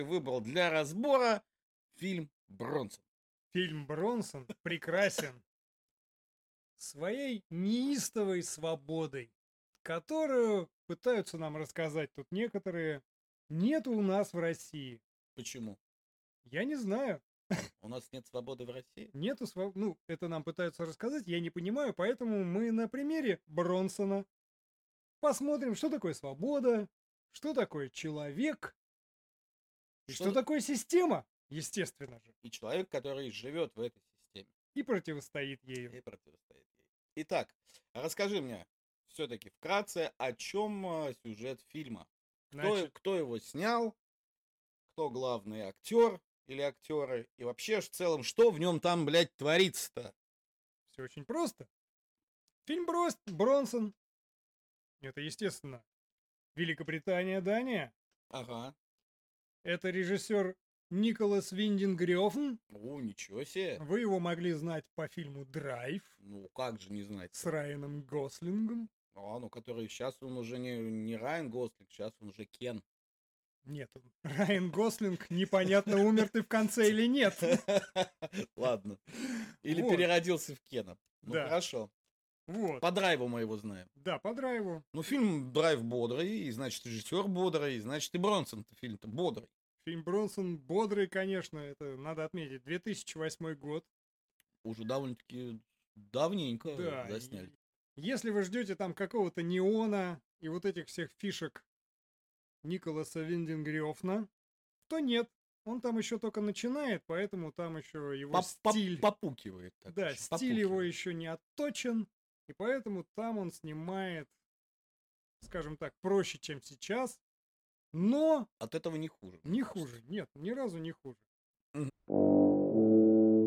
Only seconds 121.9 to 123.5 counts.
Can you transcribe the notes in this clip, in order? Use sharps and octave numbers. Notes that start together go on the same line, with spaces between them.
G1
A2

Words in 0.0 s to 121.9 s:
выбрал для разбора фильм Бронсон? Фильм Бронсон прекрасен своей неистовой свободой, которую пытаются нам рассказать тут некоторые, нет у нас в России. Почему? Я не знаю. У нас нет свободы в России? Нету своб... Ну, это нам пытаются рассказать, я не понимаю, поэтому мы на примере Бронсона посмотрим, что такое свобода, что такое человек, и Что что, такое система, естественно же, И человек, который живет в этой системе и противостоит ею. и противостоит ей. Итак, расскажи мне, все-таки вкратце, о чем а, сюжет фильма. Кто, Значит, кто его снял, кто главный актер или актеры, и вообще в целом, что в нем там, блядь, творится-то? все очень просто. Фильм Брос... Бронсон. Это, естественно, Великобритания, Дания. Ага. Это режиссер Николас Виндинг Грёфн. О, ничего себе. Вы его могли знать по фильму «Драйв» Ну, как же не знать. с Райаном Гослингом. А, ну, который сейчас он уже не, не Райан Гослинг, сейчас он уже Кен. Нет, Райан Гослинг, непонятно, умер ты в конце или нет. Ладно. Или Вот. переродился в Кена. Ну, Да. хорошо. Вот, По драйву мы его знаем. да, по драйву. Ну, фильм драйв бодрый, и значит, режиссер бодрый, и значит, и Бронсон-то фильм-то бодрый. Фильм Бронсон бодрый, конечно, это надо отметить. 2008 год. Уже довольно-таки давненько Да. засняли. Если вы ждете там какого-то неона и вот этих всех фишек Николаса Виндингрёфна, то нет. Он там еще только начинает, поэтому там еще его Поп- поп- стиль... Попукивает. так Да, уж, стиль его попукивает. еще не отточен, и поэтому там он снимает, скажем так, проще, чем сейчас, но От этого не хуже. не хуже. Нет, ни разу не хуже. Мгм.